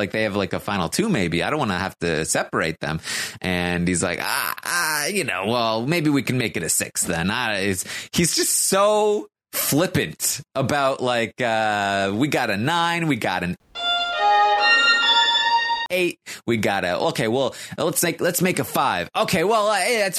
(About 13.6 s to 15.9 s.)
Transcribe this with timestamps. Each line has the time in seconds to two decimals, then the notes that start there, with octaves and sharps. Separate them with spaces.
13.75 F5
14.15 G#4 D#5
14.59 F6 A#6
15.03 A#5 A6
15.39 A#5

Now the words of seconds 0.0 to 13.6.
like they have like a final two. Maybe I don't want to have to separate them." And he's like, "Ah, ah you know, well, maybe we can make it a six then." Ah, he's just so flippant about like uh we got a nine we got an